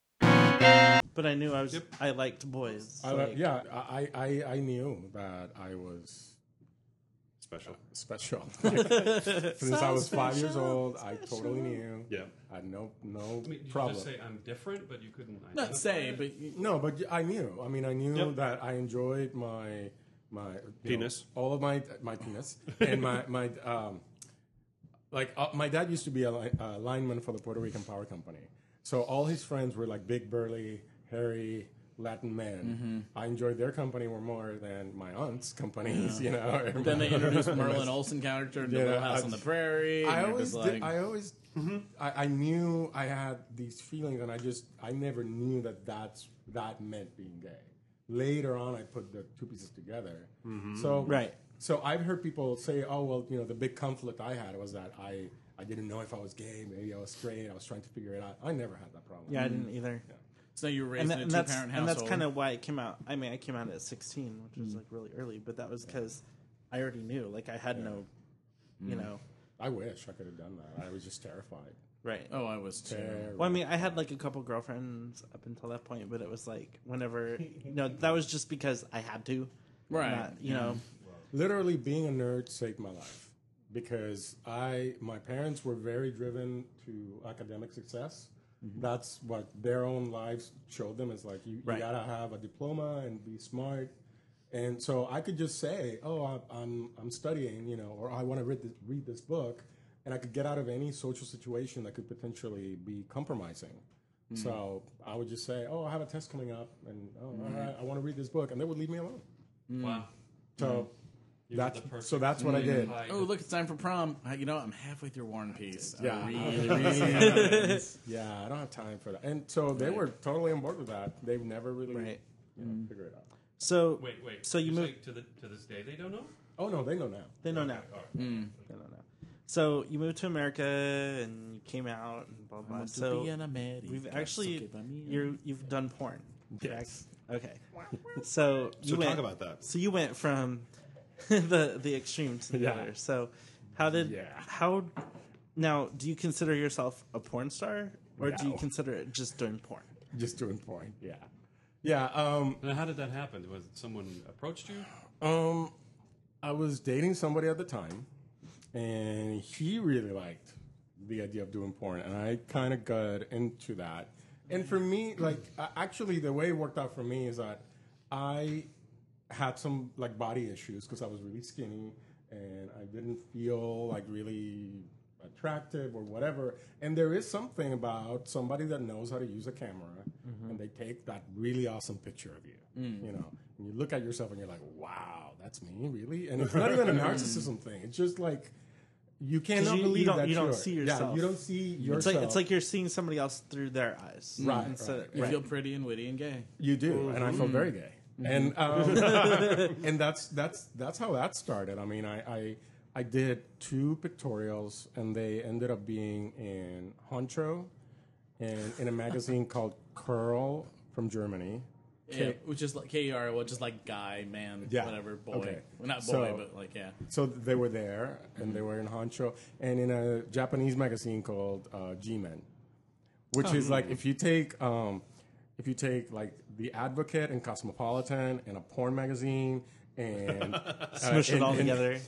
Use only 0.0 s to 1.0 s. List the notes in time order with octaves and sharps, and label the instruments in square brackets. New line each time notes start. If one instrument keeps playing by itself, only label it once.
[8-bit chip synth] A#2 D#3 F3 [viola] B3 C#4
[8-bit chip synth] B2 [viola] C4 C5 [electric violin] F5 A#5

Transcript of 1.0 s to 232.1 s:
but I knew I was. I liked boys. I, Like, yeah, I, I, I knew that I was Special. special. Since I was five years special, old, I totally knew. Yeah. I had no no I mean, you problem. just say I'm different, but you couldn't Not identify say, it? but you- No, but I knew. I mean, I knew Yep. that I enjoyed my my you Penis. know, all of my my penis, and my my um, like uh, my dad used to be a, li- a lineman for the Puerto Rican Power Company. So all his friends were like big, burly, hairy Latin men. Mm-hmm. I enjoyed their company more more than my aunt's companies. You know. then they introduced Merlin Olsen character to Yeah, Little House I- on the Prairie. I always, just did, like, I always, I, I knew I had these feelings, and I just, I never knew that that's that meant being gay. Later on, I put the two pieces together. So Right. So I've heard people say, "Oh, well, you know, the big conflict I had was that I, I didn't know if I was gay. Maybe I was straight. I was trying to figure it out. I never had that problem. Yeah, I didn't either. So you were raised And, that, in a two that's parent and that's kind of why it came out. I mean, I came out at 16, which Mm. was like really early, but that was because I already knew. Like I had no, you Mm. know, I wish I could have done that. I was just terrified. right. Oh, I was too. Terrified. Well, I mean, I had like a couple girlfriends up until that point, but it was like whenever, you know, that was just because I had to. Right. Not, you know, literally being a nerd saved my life because I my parents were very driven to academic success. Mm-hmm. That's what their own lives showed them. Is like you, Right. you gotta have a diploma and be smart. And so I could just say, "Oh, I- I'm I'm studying," you know, or I want to read this, read this book, and I could get out of any social situation that could potentially be compromising. Mm-hmm. So I would just say, "Oh, I have a test coming up, and oh, all right, I want to read this book," and they would leave me alone. Wow. So were that's perfect so that's what I did. Hi. Oh, look, it's time for prom. You know, I'm halfway through War and Peace. Yeah. really, really Yeah, I don't have time for that. And so they were totally on board with that. They've never really Right. you know, mm-hmm. figure it out. so Wait, wait. So you You're moved. to the to this day they don't know? Oh no, they know now. They know now. All right. Mm. They know now. So you moved to America and you came out and blah blah. want to So be an American. we've actually So give me a- you're you've done porn. Yes. Okay. So you So went, talk about that. So you went from the the extreme to the Yeah. other. So How did Yeah. how now do you consider yourself a porn star or do you consider it just doing porn? Just doing porn. Yeah. Yeah. Um, Now, how did that happen? Was someone approached you? Um, I was dating somebody at the time, and he really liked the idea of doing porn, and I kind of got into that. And for me, like uh, actually, the way it worked out for me is that I had some like body issues because I was really skinny, and I didn't feel like really attractive or whatever. And there is something about somebody that knows how to use a camera, mm-hmm. and they take that really awesome picture of you. Mm. You know, and you look at yourself and you're like, "Wow, that's me, really." And it's not even a narcissism thing. It's just like you cannot you- you believe don't- that you don't you're- see Yeah, yourself. you don't see It's yourself. like it's like you're seeing somebody else through their eyes. Right, Instead- right. You right. feel pretty and witty and gay. You do, and I feel mm-hmm. very gay, and um, and that's that's that's how that started. I mean, I, I I did two pictorials, and they ended up being in Honcho, and in a magazine called Kerl from Germany. Yeah, which is like K E R, which is like guy, man, Yeah, whatever, boy. okay. Well, not boy, So- but like yeah. So they were there, and they were in Honcho, and in a Japanese magazine called uh, G-Men, which is like if you take um, if you take like the Advocate and Cosmopolitan and a porn magazine. And uh, Smush it all and- together.